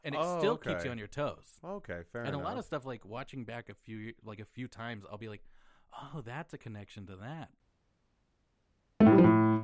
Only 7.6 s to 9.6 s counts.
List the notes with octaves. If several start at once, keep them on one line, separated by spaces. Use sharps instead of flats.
A3
A2
G3
F3
A2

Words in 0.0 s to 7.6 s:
And it Oh, still keeps you on your toes. Okay. Fair enough. and enough. a lot of stuff like watching back a few like a few times, I'll be like, oh, that's a connection to that.